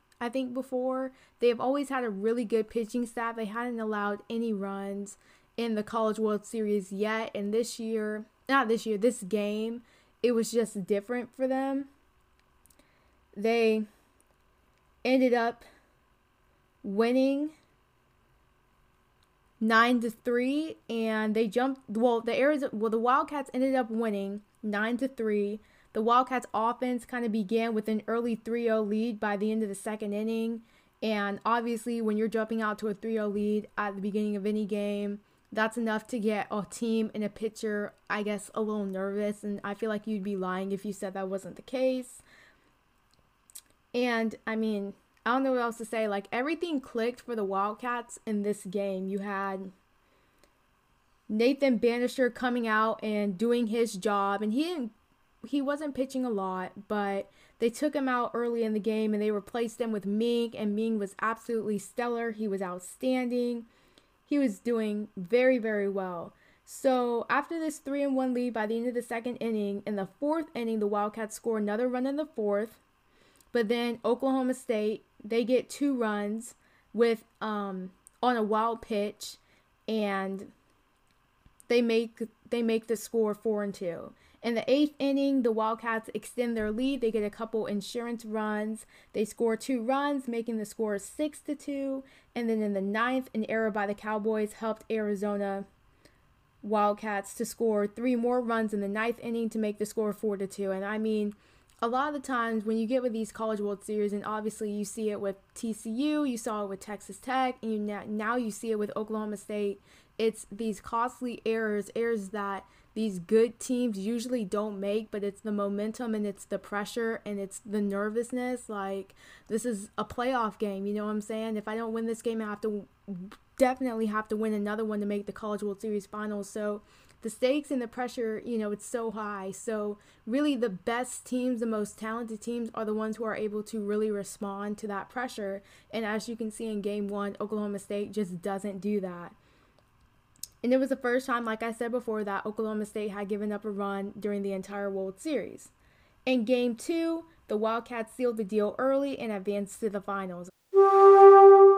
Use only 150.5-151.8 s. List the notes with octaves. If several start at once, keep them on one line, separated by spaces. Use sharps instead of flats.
G4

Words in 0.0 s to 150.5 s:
I think before they have always had a really good pitching staff. They hadn't allowed any runs in the College World Series yet, and this year, not this year, this game, it was just different for them they ended up winning nine to three, and they jumped. Well, the Arizona, well, the Wildcats ended up winning nine to three. The Wildcats offense kind of began with an early 3-0 lead by the end of the second inning. And obviously, when you're jumping out to a 3-0 lead at the beginning of any game, that's enough to get a team and a pitcher, I guess, a little nervous. And I feel like you'd be lying if you said that wasn't the case. And I mean, I don't know what else to say. Like everything clicked for the Wildcats in this game. You had Nathan Bannister coming out and doing his job, and he didn't he wasn't pitching a lot, but they took him out early in the game and they replaced him with Ming, and Ming was absolutely stellar. He was outstanding. He was doing very, very well. So after this three and one lead by the end of the second inning, in the fourth inning, the Wildcats score another run in the fourth. But then Oklahoma State, they get two runs with um on a wild pitch and they make they make the score four and two. In the eighth inning, the Wildcats extend their lead. They get a couple insurance runs. They score two runs, making the score six to two. And then in the ninth, an error by the Cowboys helped Arizona Wildcats to score three more runs in the ninth inning to make the score four to two. And I mean, a lot of the times when you get with these College World Series, and obviously you see it with TCU, you saw it with Texas Tech, and you now you see it with Oklahoma State. It's these costly errors, errors that these good teams usually don't make, but it's the momentum and it's the pressure and it's the nervousness. Like, this is a playoff game, you know what I'm saying? If I don't win this game, I have to definitely have to win another one to make the College World Series finals. So, the stakes and the pressure, you know, it's so high. So, really, the best teams, the most talented teams, are the ones who are able to really respond to that pressure. And as you can see in game one, Oklahoma State just doesn't do that. And it was the first time, like I said before, that Oklahoma State had given up a run during the entire World Series. In game two, the Wildcats sealed the deal early and advanced to the finals.